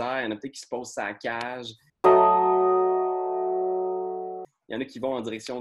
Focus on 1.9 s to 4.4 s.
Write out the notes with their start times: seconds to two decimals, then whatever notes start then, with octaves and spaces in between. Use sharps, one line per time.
2.04 F#3 A3 D#5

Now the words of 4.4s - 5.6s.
il y en a qui vont en direction